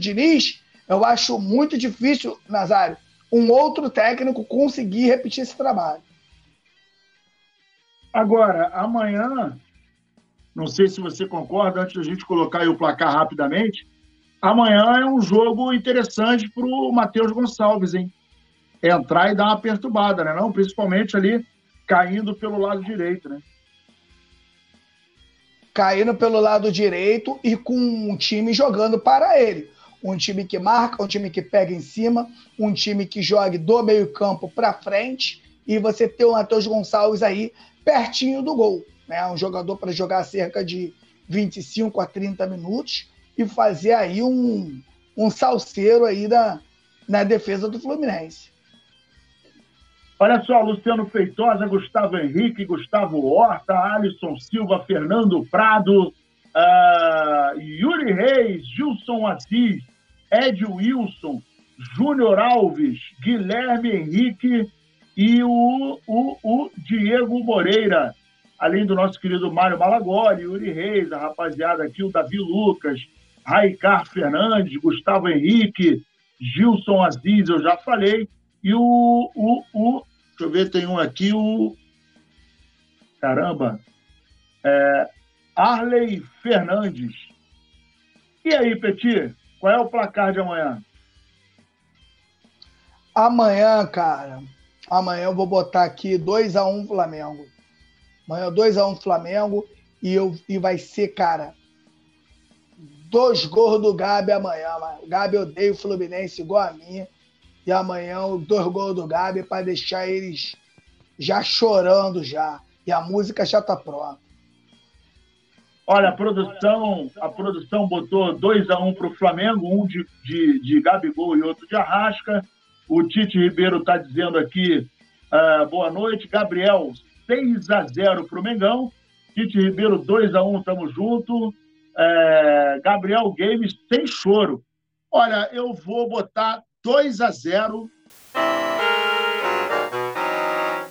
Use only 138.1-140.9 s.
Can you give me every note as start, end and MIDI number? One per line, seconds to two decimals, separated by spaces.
138.35 138.77 45
138.35 138.77 48
138.35 138.77 52
138.35 138.77 60
138.35 138.77 62
138.35 138.77 64
138.79 139.38 56
138.79 139.38 57
138.79 139.38 70
139.41 139.63 43
139.41 139.63 54
139.41 139.63 56
139.41 139.63 59
139.41 139.63 61
139.41 139.63 65
139.69 139.84 44
139.69 139.84 47
139.69 139.84 51
139.69 139.84 54
139.69 139.84 55
139.69 139.84 58
139.91 140.08 47
140.14 140.81 52
140.14 140.81 54
140.14 140.81 60
140.14 140.81 61
140.14 140.81 63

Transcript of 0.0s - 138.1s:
Diniz, eu acho muito difícil, Nazário, um outro técnico conseguir repetir esse trabalho. Agora, amanhã, não sei se você concorda, antes da gente colocar o placar rapidamente, amanhã é um jogo interessante para o Matheus Gonçalves, hein? Entrar e dar uma perturbada, né? Não, principalmente ali caindo pelo lado direito, né? Caindo pelo lado direito e com um time jogando para ele. Um time que marca, um time que pega em cima, um time que jogue do meio-campo para frente. E você ter o Matheus Gonçalves aí pertinho do gol. Né? Um jogador para jogar cerca de 25 a 30 minutos e fazer aí um, um salseiro aí da, na defesa do Fluminense. Olha só, Luciano Feitosa, Gustavo Henrique, Gustavo Horta, Alisson Silva, Fernando Prado, uh, Yuri Reis, Gilson Assis, Ed Wilson, Júnior Alves, Guilherme Henrique e o, o, o Diego Moreira, além do nosso querido Mário Malagoli, Yuri Reis, a rapaziada aqui, o Davi Lucas, Raicar Fernandes, Gustavo Henrique, Gilson Aziz, eu já falei, e o, o, o deixa eu ver, tem um aqui, o caramba, é, Arley Fernandes. E aí, Petit, qual é o placar de amanhã? Amanhã, cara, amanhã eu vou botar aqui 2x1 um Flamengo. Amanhã 2x1 um Flamengo e, eu, e vai ser, cara, dois gols do Gabi amanhã, mano. O Gabi odeia o Fluminense igual a mim. E amanhã dois gols do Gabi para deixar eles já chorando já. E a música já tá pronta. Olha, a produção, a produção botou 2 a 1 um para o Flamengo, um de, de, de Gabigol e outro de Arrasca. O Tite Ribeiro está dizendo aqui, uh, boa noite. Gabriel, 6 a 0 para o Mengão. Tite Ribeiro, 2 a 1 tamo junto é, Gabriel Games sem choro. Olha, eu vou botar 2 a 0